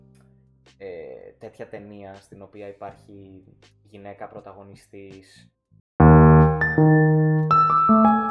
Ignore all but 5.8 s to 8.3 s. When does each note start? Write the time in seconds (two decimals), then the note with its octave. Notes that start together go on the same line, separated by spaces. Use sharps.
6.00 D#2
6.61 A6
6.78 D#3
7.51 E6
7.70 D6
7.89 A3
8.05 G#5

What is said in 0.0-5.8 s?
ε, τέτοια ταινία στην οποία υπάρχει γυναίκα πρωταγωνιστής